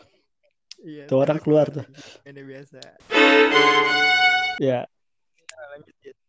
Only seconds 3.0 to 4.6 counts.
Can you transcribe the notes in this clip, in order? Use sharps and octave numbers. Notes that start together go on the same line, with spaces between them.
C#4 D#4 F4 A4 B4
D3 G#4 F#5 C6
F#5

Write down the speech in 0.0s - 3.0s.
Iya. Tuh orang keluar tuh. Ini biasa.